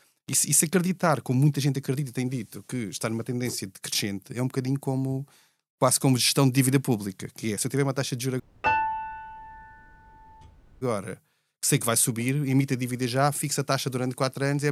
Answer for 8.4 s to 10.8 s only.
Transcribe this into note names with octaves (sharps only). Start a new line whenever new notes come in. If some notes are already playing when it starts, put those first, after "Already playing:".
A5 F#6 E7